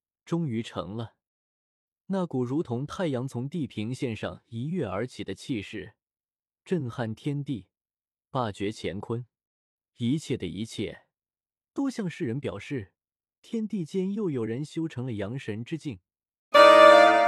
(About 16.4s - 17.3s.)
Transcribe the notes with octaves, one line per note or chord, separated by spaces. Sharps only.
A2 D#4 D5 D#5
F5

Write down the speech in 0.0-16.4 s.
终于成了，那股如同太阳从地平线上一跃而起的气势，震撼天地，霸绝乾坤。一切的一切，都向世人表示，天地间又有人修成了阳神之境。